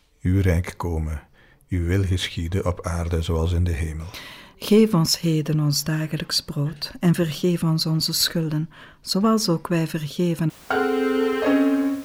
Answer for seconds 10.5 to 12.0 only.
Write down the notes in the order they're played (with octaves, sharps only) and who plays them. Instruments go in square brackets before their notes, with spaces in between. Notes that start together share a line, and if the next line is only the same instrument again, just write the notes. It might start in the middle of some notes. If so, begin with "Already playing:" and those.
[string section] C4 [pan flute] G#4 [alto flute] A4 [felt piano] F#5 F6
[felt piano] C#4 C#5 D#5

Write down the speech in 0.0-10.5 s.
uw rijk komen, uw wil geschieden op aarde zoals in de hemel. Geef ons heden ons dagelijks brood en vergeef ons onze schulden, zoals ook wij vergeven